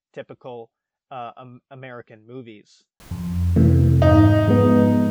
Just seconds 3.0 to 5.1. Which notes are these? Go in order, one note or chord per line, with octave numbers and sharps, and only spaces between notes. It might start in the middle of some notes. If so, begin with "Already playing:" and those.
F2
C3 E3 A3
G#2 D#4
F3 G#3 B3